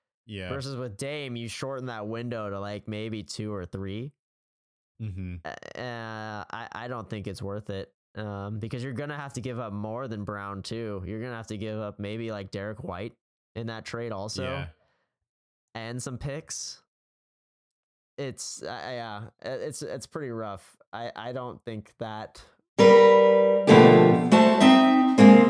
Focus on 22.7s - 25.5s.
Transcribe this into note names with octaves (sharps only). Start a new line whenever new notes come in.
G3 A#4 B4
B2 D3 F3 A3 A#3 G4
A3 F#4 C5 A5
C4 D#4 E5
C3 G#3 A#3 C4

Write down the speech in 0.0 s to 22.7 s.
yeah. Versus with Dame, you shorten that window to like maybe two or three. mm-hmm. Uh, I I don't think it's worth it. Um, because you're gonna have to give up more than Brown too. You're gonna have to give up maybe like Derrick White in that trade also, yeah. and some picks. It's uh, yeah, it's it's pretty rough. I I don't think that